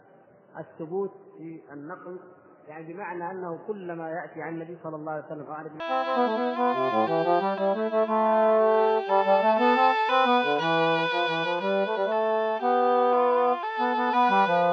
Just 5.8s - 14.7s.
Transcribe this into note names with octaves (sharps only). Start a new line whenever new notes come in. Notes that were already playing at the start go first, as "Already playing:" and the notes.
Already playing: E4
C4
C4
B3
A3
B3
B3 F4
C3
A2
E3 G4
F3
G3
G3 E4
A3
A3
A3 F4
G4
G3 A4
G3
A3
B3 A4
C4
C4 B4
B3
D3
E3 B4
F3
E3
F3
G3 B4
A3
G3
A3
A4
B3 G4
F4
A4
B3
B3
B3 B4
G3
F3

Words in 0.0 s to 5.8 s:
الثبوت في النقل يعني بمعنى أنه كل ما يأتي عن النبي صلى الله عليه وسلم أو عن ابن